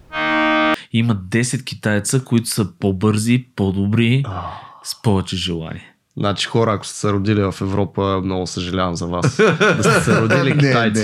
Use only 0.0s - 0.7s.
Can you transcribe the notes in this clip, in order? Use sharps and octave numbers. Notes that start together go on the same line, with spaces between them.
D#3 A#3 D#4